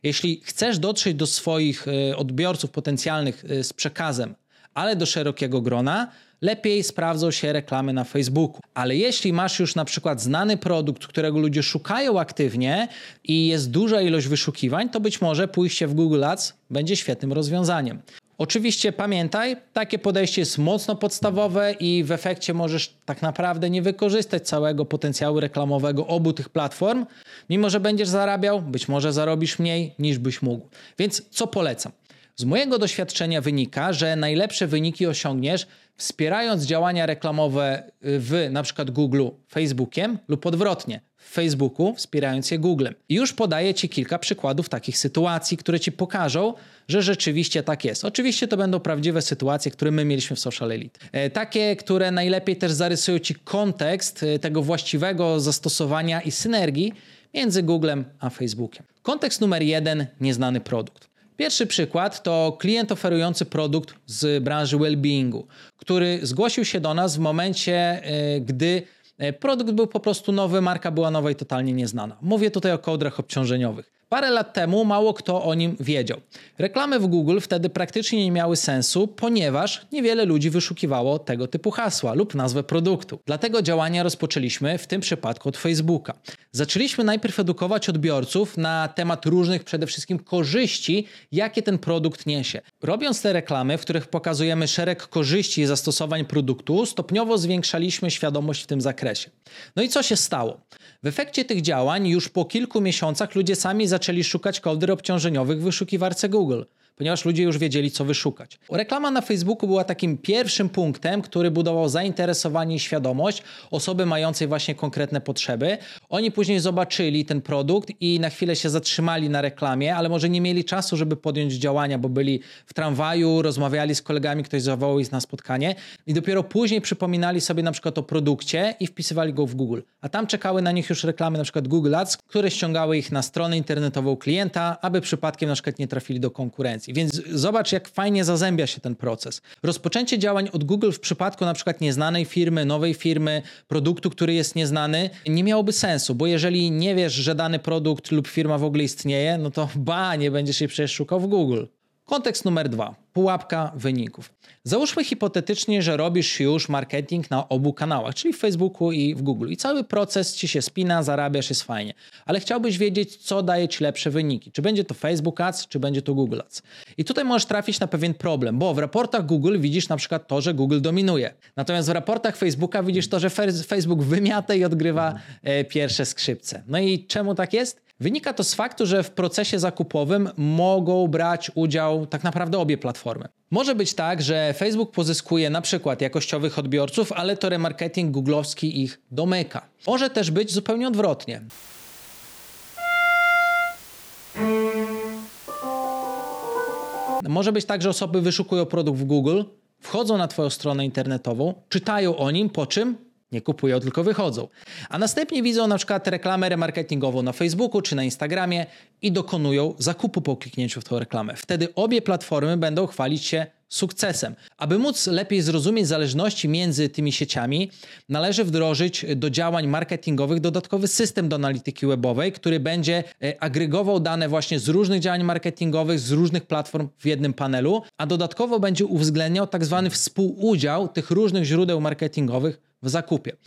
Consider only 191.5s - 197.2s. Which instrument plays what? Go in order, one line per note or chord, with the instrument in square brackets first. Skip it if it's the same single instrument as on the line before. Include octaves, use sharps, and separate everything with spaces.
[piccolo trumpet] F5
[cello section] A3
[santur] D5
C4
F#5
B4
D4
C#6
A#3
B4
D4
F5
G5
C4